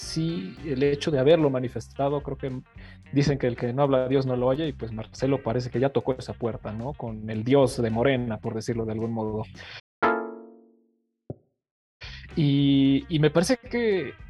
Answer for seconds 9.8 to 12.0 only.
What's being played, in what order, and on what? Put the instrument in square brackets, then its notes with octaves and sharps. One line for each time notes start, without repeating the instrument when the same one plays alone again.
[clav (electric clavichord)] A#3 C#4 E4 F4 G#4 A4